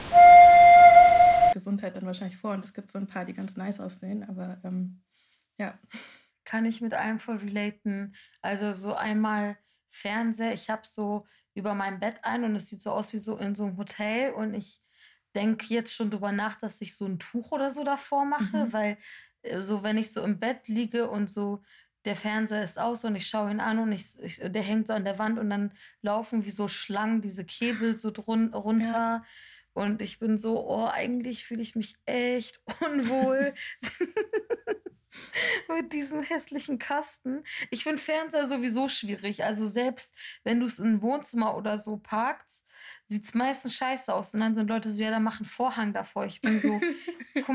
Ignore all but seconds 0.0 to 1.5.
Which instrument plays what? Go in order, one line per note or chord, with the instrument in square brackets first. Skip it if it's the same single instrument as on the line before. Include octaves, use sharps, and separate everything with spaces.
[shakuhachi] F5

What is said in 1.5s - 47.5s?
Gesundheit dann wahrscheinlich vor. Und es gibt so ein paar, die ganz nice aussehen. Aber ähm, ja. Kann ich mit einem voll relaten. Also so einmal Fernseher. Ich habe so über mein Bett ein und es sieht so aus wie so in so einem Hotel. Und ich denke jetzt schon drüber nach, dass ich so ein Tuch oder so davor mache, mhm. weil äh, so, wenn ich so im Bett liege und so der Fernseher ist aus und ich schaue ihn an und ich, ich, der hängt so an der Wand und dann laufen wie so Schlangen diese Käbel so drun, runter. Ja. Und ich bin so, oh, eigentlich fühle ich mich echt unwohl mit diesem hässlichen Kasten. Ich finde Fernseher sowieso schwierig. Also selbst wenn du es in ein Wohnzimmer oder so parkst, sieht es meistens scheiße aus. Und dann sind Leute so, ja, da machen Vorhang davor. Ich bin so, guck